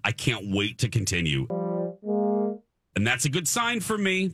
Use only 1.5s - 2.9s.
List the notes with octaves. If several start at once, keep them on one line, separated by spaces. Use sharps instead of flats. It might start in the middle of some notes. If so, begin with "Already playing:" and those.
Already playing: F3 G3
G#3 A#3